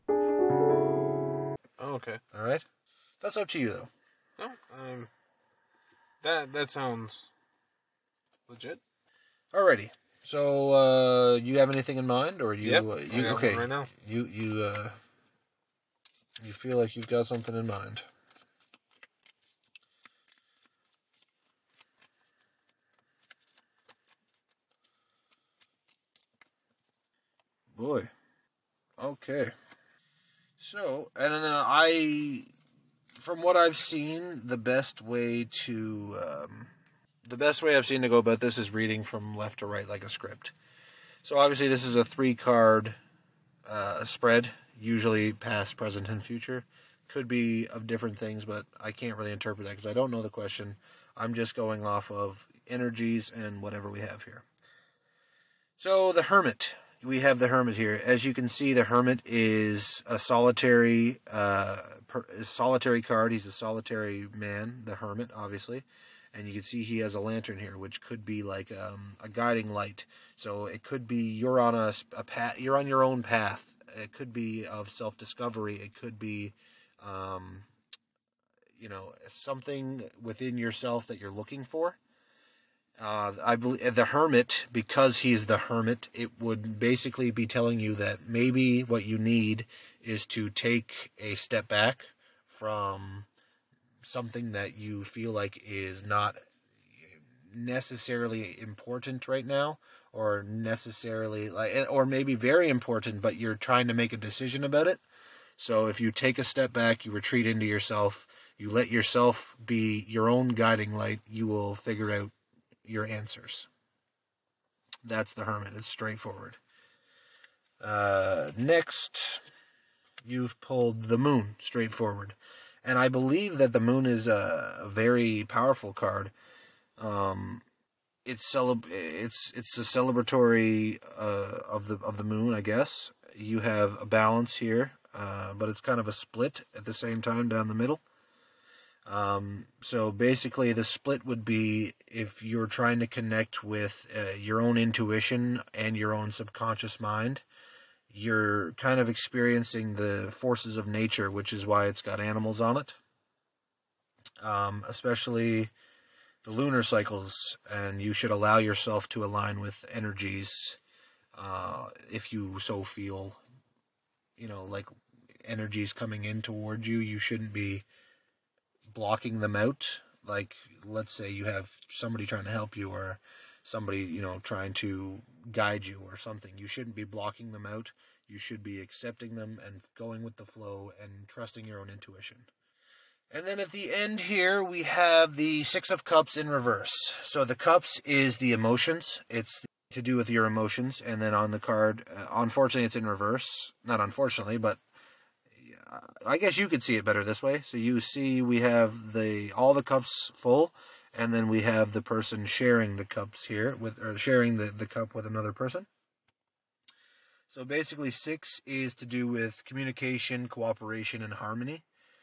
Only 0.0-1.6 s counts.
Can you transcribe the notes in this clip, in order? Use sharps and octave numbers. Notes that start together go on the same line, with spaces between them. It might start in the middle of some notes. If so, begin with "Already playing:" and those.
D4 G#4
D4
F#4
C#3
A4
E4 G#4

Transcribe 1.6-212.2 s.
oh, okay. all right that's up to you though No, um, that that sounds legit. Alrighty. So, uh, you have anything in mind, or you? Yep, uh, you okay? right now. You you uh, you feel like you've got something in mind. Boy. Okay. So, and then I, from what I've seen, the best way to um, the best way I've seen to go about this is reading from left to right like a script. So obviously this is a three card uh, spread, usually past, present, and future. Could be of different things, but I can't really interpret that because I don't know the question. I'm just going off of energies and whatever we have here. So the Hermit. We have the Hermit here. As you can see, the Hermit is a solitary, uh, per, solitary card. He's a solitary man, the Hermit, obviously and you can see he has a lantern here, which could be like um, a guiding light. So it could be you're on a, a path, you're on your own path. It could be of self discovery. It could be, um, you know, something within yourself that you're looking for. Uh, I believe the hermit, because he's the hermit, it would basically be telling you that maybe what you need is to take a step back from something that you feel like is not necessarily important right now or necessarily like or maybe very important but you're trying to make a decision about it. So if you take a step back you retreat into yourself you let yourself be your own guiding light you will figure out your answers that's the hermit it's straightforward uh, next you've pulled the moon straightforward and I believe that the moon is a, a very powerful card. Um, it's celeb- it's it's a celebratory uh, of the of the moon, I guess. You have a balance here, uh, but it's kind of a split at the same time down the middle. Um, so basically, the split would be if you're trying to connect with uh, your own intuition and your own subconscious mind you're kind of experiencing the forces of nature, which is why it's got animals on it. Um, especially the lunar cycles, and you should allow yourself to align with energies uh, if you so feel. You know, like energies coming in toward you, you shouldn't be blocking them out. Like, let's say you have somebody trying to help you, or somebody, you know, trying to guide you or something. You shouldn't be blocking them out. You should be accepting them and going with the flow and trusting your own intuition. And then at the end here, we have the Six of Cups in reverse. So the Cups is the emotions. It's to do with your emotions. And then on the card, uh, unfortunately, it's in reverse. Not unfortunately, but I guess you could see it better this way. So you see we have the all the cups full, and then we have the person sharing the cups here with or sharing the, the cup with another person. So basically, six is to do with communication, cooperation, and harmony.